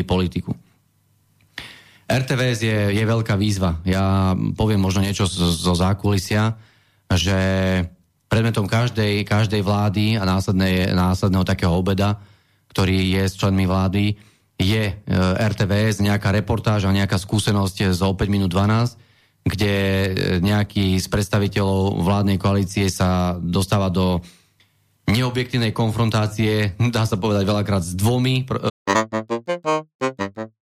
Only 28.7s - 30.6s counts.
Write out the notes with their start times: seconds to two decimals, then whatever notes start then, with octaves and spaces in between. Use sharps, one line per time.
28.87 G2
28.95 A2
29.13 A2
29.30 A#2
29.48 F3
29.66 D#3
30.02 C3
30.19 G2
30.37 A2